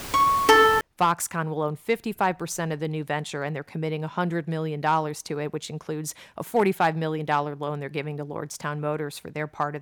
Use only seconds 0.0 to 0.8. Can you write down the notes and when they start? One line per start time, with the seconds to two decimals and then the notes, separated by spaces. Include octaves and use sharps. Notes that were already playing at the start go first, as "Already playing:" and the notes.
0.14 C#6
0.49 A4